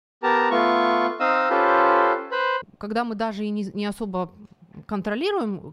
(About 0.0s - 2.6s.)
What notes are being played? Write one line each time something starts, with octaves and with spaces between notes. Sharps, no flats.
B3 G4 A#4 A5 A#5
A3 B3 F4 C#6
C4 D#4 D#5 F5 D#6 E6
C#4 F4 G4 A4 B4 C5
B4 C5 B5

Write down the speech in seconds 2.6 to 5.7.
когда мы даже и не, не особо контролируем,